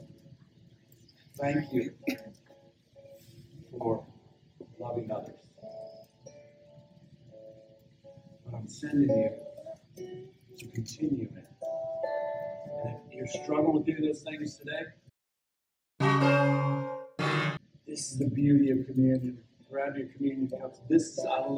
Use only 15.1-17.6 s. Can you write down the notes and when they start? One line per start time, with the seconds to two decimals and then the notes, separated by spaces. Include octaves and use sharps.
16.00 C#3 F#3 F#4
16.21 C#4 A#4 C5
17.19 A#2 D3 D#3 F3